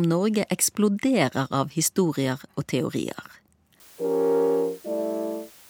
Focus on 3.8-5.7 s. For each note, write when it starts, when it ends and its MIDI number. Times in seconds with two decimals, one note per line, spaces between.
3.99 4.71 53
3.99 4.71 61
3.99 4.71 67
3.99 4.71 70
4.85 5.42 55
4.85 5.42 57
4.85 5.42 64
4.85 5.42 74